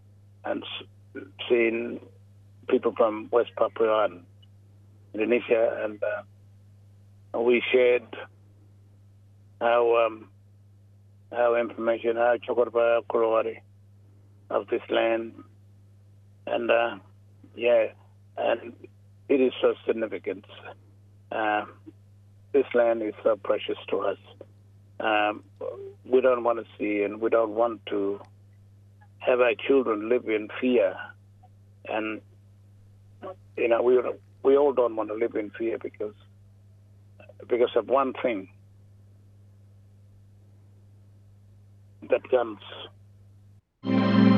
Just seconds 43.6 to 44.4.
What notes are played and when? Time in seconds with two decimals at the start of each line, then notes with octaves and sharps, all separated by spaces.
43.81 A2 G3 C4 C6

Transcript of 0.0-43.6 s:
and seen people from West Papua and Indonesia, and uh, we shared our um, our information, our jukurrpa Korowari of this land, and uh, yeah, and it is so significant. Um, this land is so precious to us. Um, we don't want to see and we don't want to have our children live in fear. And, you know, we, we all don't want to live in fear because, because of one thing that guns,